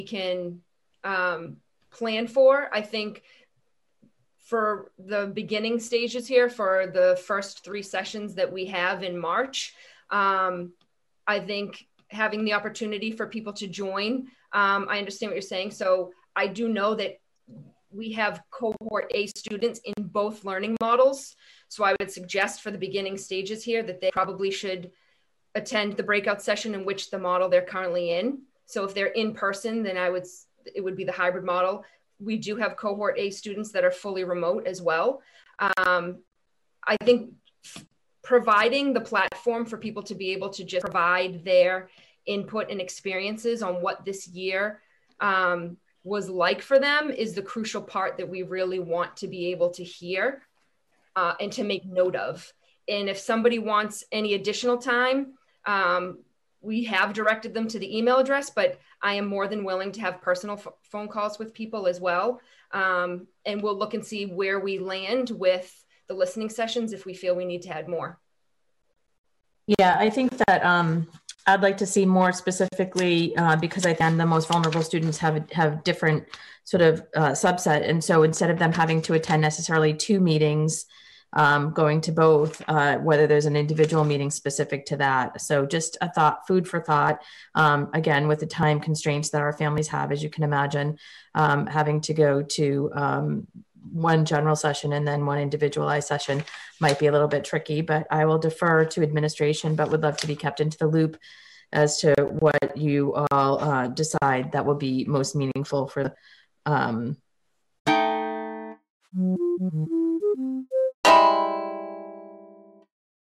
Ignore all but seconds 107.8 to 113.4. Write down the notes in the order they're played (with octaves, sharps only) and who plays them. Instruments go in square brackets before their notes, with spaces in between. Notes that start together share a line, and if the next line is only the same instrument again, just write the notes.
[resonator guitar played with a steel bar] A3 D#4 G5
[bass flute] F#3
F4
F#3
D#3
E4
G#4
C4
C5
[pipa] G3 G#3 E4